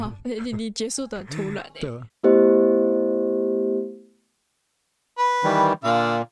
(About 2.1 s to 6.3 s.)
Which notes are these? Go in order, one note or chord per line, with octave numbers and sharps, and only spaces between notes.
A3 B3 E4 G4 C5 D#5
B4
D#3 E3 G3
A#2 D3 F5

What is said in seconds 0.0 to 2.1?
好， 你你结束的突然对，